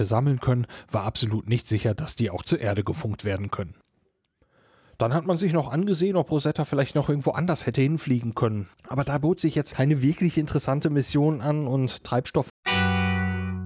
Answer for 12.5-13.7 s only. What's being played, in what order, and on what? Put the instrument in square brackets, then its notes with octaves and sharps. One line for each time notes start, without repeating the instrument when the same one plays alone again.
[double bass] F#2 F#3 [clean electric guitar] F#4 G4 B4